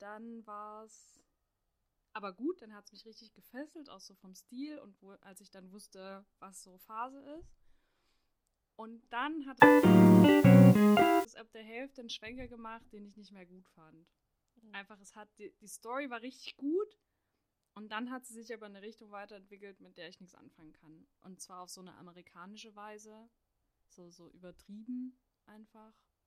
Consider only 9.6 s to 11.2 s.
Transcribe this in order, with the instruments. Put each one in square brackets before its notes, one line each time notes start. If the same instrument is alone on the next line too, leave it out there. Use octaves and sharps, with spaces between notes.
[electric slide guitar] D4 B4 A5
A2 F#3 A#3 D#4 F4 G4
D4 G4
B2 F#3 C4 C#4 C#5
G#3 G#4
E4 G4 F5